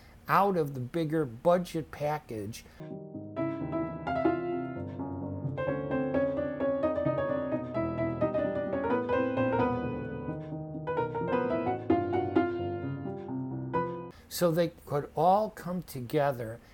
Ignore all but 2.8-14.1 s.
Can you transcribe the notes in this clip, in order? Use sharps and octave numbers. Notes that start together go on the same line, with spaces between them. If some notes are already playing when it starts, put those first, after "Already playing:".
Already playing: D#3 F#3
G3
G#2
C#3 E4 E5
D#2
E4 E5
E3
C3 F5
E5
E3 F4 F5
C3
G1
F#2
G1
D3
C5
D2 C#4 C#5
D2 C4 C5
F2 C#4 C#5
F2 D4 D5
F2 C#4 C#5
F2 D#4 D#5
D5
D3 D#4 D#5
C#5
F2 D4 D5
B2 D#4 D#5
E1 E4 E5
B2 E4 E5
G3 D#4 D#5
D#5
D4 D5
G3
D4 D5
G3
C#4 C#5
A#4
A2 B3 B4
B4
A2 C4 C5
A#1 C4 C5
A#4
E1 B3 B4
D2
D2
D#3
D#3
D#3
B4
B1 A#4
A#4
F3
C5
B3 B4
A2
E4 E5
A1 F#4 F#5
G2 F4 F5
G2 F#4 F#5
F2 F4 F5
G1
C#3
G3
C3
C2
F3 B4 B5